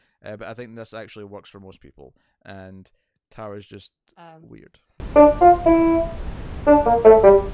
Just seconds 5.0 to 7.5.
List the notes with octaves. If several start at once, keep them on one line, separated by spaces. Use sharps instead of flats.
D4
F4
E4
D4
A#3
A3
G3